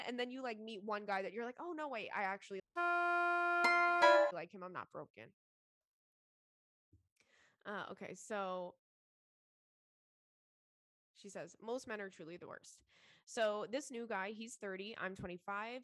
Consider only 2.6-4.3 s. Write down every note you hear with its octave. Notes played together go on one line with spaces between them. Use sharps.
F4
C6
E4 D5 G#5 B5